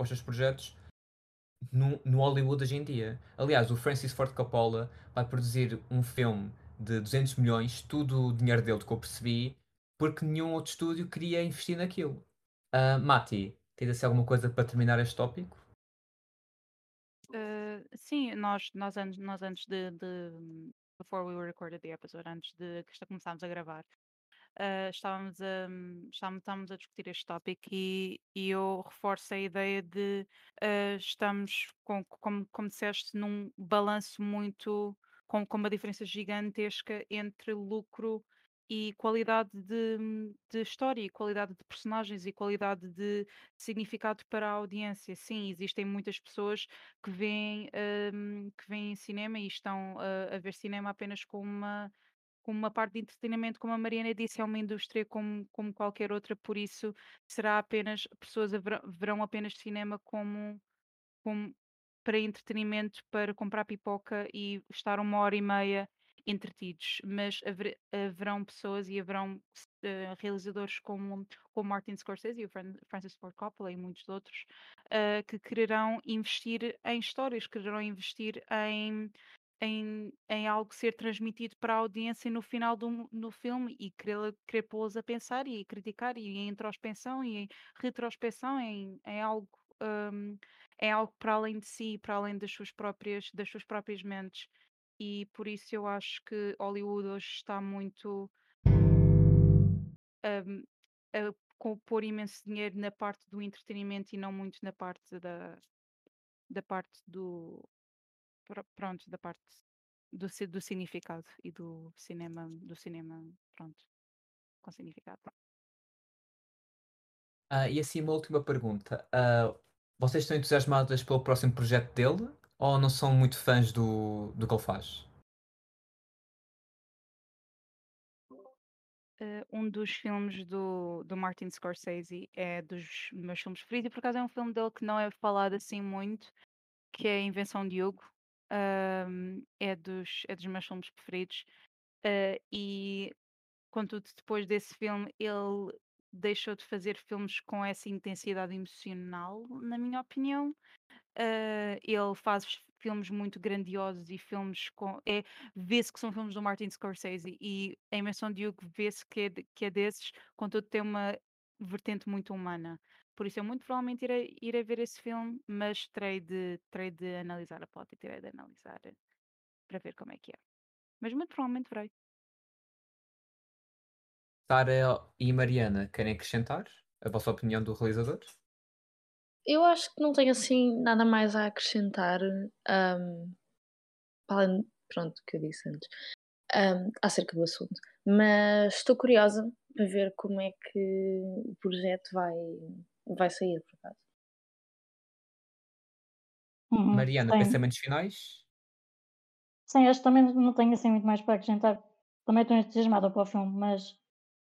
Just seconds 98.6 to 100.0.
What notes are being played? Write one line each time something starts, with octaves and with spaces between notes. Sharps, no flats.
G1 C3 E3